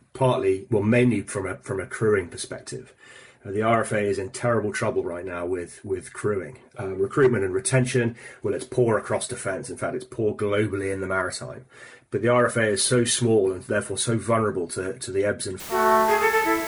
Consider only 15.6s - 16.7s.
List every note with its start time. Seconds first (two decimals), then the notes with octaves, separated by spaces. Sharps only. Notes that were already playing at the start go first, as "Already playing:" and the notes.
15.71 A3 F#4
16.08 G#4
16.21 A4
16.32 A4
16.45 E4